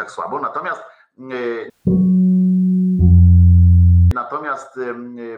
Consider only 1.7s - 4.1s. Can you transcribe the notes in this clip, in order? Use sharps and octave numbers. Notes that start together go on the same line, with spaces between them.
F#3
F2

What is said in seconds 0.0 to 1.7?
tak słabo, natomiast E,